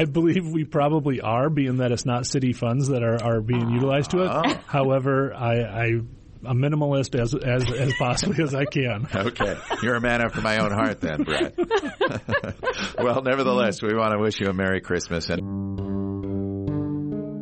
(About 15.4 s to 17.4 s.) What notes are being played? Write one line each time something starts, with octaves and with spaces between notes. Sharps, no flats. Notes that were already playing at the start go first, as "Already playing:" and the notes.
Already playing: G2
G2
G2
D3
G#3